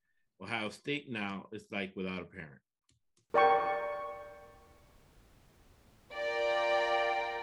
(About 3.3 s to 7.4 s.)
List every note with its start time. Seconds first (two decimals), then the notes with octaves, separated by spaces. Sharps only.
3.34 A#4 D5 G5 C#6
6.13 F4 A#4 D5 G5 A#5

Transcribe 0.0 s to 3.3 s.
Ohio State now is like without a parent.